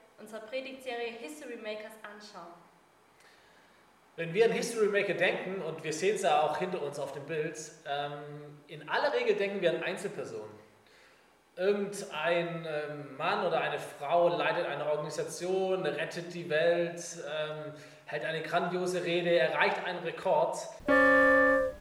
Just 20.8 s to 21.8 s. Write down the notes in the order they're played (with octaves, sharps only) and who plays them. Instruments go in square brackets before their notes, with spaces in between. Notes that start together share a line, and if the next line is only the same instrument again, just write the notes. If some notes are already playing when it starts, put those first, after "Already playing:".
[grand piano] C#4 [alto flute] C5 [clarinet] D5